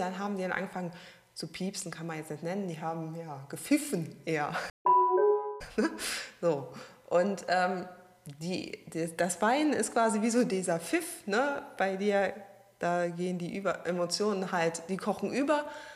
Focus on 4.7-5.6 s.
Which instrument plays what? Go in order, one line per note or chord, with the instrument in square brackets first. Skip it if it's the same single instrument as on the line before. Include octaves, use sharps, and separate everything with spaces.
[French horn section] F#4 [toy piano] B5
[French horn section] G#4 [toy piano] C#5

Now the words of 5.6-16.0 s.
Ne? so. Und ähm, die, das Weinen ist quasi wie so dieser Pfiff, ne? bei dir, da gehen die über Emotionen halt, die kochen über